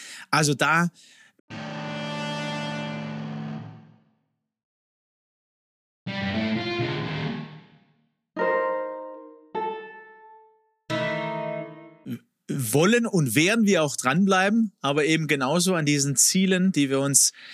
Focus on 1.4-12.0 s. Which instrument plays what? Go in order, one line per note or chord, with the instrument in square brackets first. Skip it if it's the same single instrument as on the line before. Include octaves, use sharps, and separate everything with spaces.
[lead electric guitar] A2 D#3 [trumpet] D4
[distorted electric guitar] G3
G2 D4
A3 E4
F4
D3 G#3
A#2 D#3
[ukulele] D#4 A#4 C5
A4
[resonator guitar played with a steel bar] D#3 E3 A3 D#4